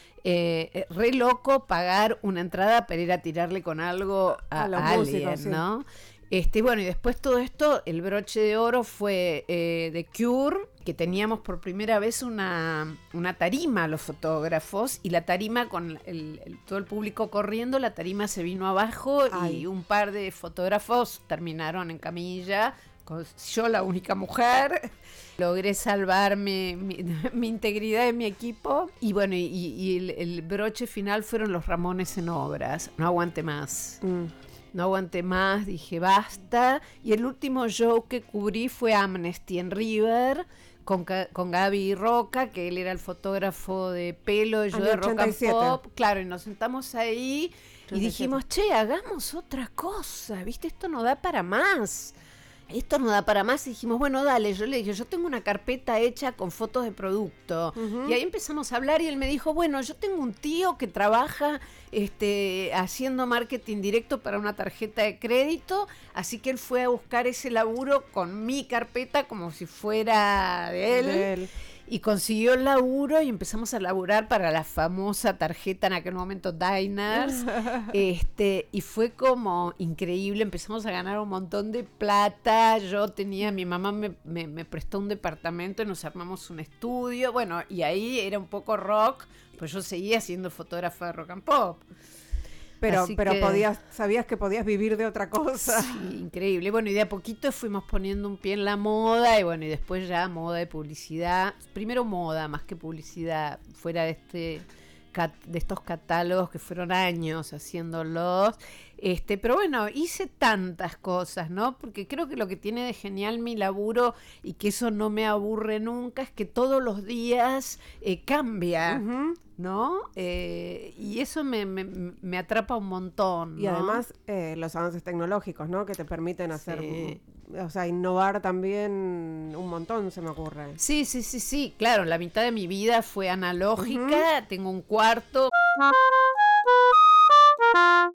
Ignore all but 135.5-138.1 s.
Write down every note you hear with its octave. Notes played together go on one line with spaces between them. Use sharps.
F5
C#4
C5
C5
G#5
B4
D#6
D5
A#4
F4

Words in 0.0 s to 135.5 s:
Eh, eh, re loco pagar una entrada para ir a tirarle con algo a, músicos, alguien, sí. Este, bueno, y después todo esto, el broche de oro fue eh, de Cure, que teníamos por primera vez una, una tarima los fotógrafos, y la tarima con el- el- todo el público corriendo, la tarima se vino abajo Ay. y un par de fotógrafos terminaron en camilla, con yo la única mujer. Logré salvar mi, mi- mi integridad de mi equipo. Y bueno, y, y el, el broche final fueron los Ramones en obras. No aguante más. Mm. No aguanté más, dije basta. Y el último show que cubrí fue Amnesty en River. Con, con Gaby Roca, que él era el fotógrafo de pelo, y yo de rock and 87. pop. Claro, y nos sentamos ahí y 87. dijimos, che, hagamos otra cosa, ¿viste? Esto no da para más. Esto no da para más. Y dijimos, bueno, dale. Yo le dije, yo tengo una carpeta hecha con fotos de producto. Y ahí empezamos a hablar y él me dijo, bueno, yo tengo un tío que trabaja este, haciendo marketing directo para una tarjeta de crédito. Así que él fue a buscar ese laburo con mi carpeta como si fuera de él. De él. Y consiguió el laburo y empezamos a laburar para la famosa tarjeta en aquel momento Diners. este, y fue como increíble, empezamos a ganar un montón de plata. Yo tenía, mi mamá me, me- me prestó un departamento y nos armamos un estudio. Bueno, y ahí era un poco rock, pues yo seguía siendo fotógrafa de rock and pop. Pero, Así pero que- podías, sabías que podías vivir de otra cosa. Sí, increíble. Bueno, y de a poquito fuimos poniendo un pie en la moda y bueno, y después ya moda y publicidad. Primero moda más que publicidad, fuera de este de estos catálogos que fueron años haciéndolos. Este, pero bueno, hice tantas cosas, ¿no? Porque creo que lo que tiene de genial mi laburo y que eso no me aburre nunca es que todos los días eh, cambia. ¿No? Eh, y eso me, me- me atrapa un montón. Y además eh, los avances tecnológicos, ¿no? Que te permiten hacer, Sí. O sea, innovar también un montón, se me ocurre. Sí, sí, sí, sí, claro, la mitad de mi vida fue analógica, tengo un cuarto